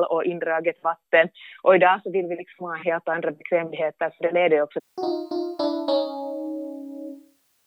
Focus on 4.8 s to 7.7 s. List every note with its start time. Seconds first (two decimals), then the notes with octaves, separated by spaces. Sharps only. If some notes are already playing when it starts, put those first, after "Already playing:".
4.98 F#4
5.03 D#4 F4
5.31 D#4 F4
5.59 D4 E4
5.88 C#4 D#4